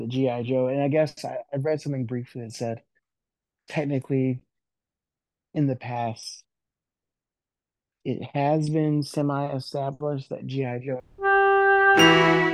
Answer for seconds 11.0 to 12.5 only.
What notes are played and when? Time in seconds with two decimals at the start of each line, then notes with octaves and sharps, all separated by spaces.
11.21 G4
11.97 E3 E4 F#4 F7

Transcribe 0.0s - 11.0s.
the GI Joe, and I guess I, I read something briefly that said technically in the past it has been semi-established that GI Joe